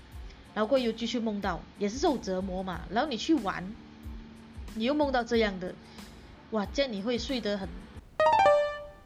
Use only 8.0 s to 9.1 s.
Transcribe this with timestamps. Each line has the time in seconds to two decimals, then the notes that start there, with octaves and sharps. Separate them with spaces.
8.20 D#5
8.26 A#5
8.33 A5
8.39 G5
8.46 D5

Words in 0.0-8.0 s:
然后又继续梦到，也是受折磨嘛。然后你去玩，你又梦到这样的，哇，这样你会睡得很